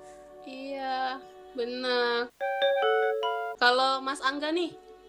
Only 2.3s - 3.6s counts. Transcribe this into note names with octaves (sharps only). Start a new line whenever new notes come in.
C#5 G5
C#5
G5
A4 F#5
C#5
F5 B5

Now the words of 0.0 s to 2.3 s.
Iya, benar.